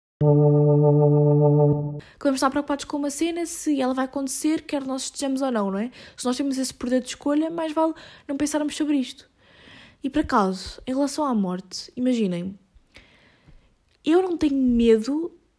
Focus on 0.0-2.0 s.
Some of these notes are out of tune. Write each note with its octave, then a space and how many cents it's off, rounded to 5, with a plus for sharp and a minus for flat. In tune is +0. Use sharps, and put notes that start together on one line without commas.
D3 +5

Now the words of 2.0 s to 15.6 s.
vamos estar preocupados com uma cena se ela vai acontecer, quer nós estejamos ou não, não é? Se nós temos esse poder de escolha, mais vale não pensarmos sobre isto. E por acaso, em relação à morte, imaginem, eu não tenho medo